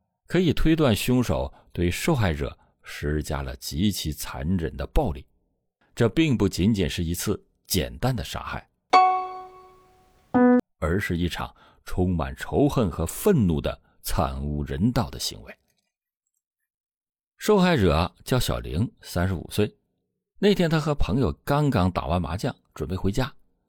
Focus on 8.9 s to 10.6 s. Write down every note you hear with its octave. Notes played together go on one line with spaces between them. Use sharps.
F#4 C#6
B3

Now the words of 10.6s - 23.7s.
而是一场充满仇恨和愤怒的惨无人道的行为。受害者叫小玲，三十五岁。那天，他和朋友刚刚打完麻将，准备回家，